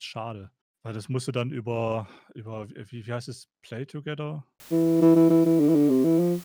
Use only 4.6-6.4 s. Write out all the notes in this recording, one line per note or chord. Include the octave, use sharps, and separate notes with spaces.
E3
E3
E3
E3
E3
D3
E3
D3
C3
E3
F3